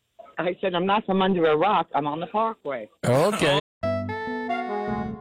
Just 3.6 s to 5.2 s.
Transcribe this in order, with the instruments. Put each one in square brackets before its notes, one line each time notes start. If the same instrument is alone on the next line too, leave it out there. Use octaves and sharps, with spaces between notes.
[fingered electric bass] G2 B3 [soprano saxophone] E5
[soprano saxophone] A4
[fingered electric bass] B3
[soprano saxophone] F#4 [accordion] F5
[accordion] G#3
[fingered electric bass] D#1 C2 A3